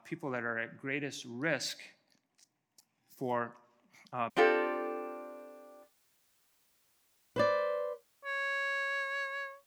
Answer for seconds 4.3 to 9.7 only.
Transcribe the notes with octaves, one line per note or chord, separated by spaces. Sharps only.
C4 D4 F4 G4 A4
B4 C5 D5
C#5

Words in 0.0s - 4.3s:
people that are at greatest risk for uh,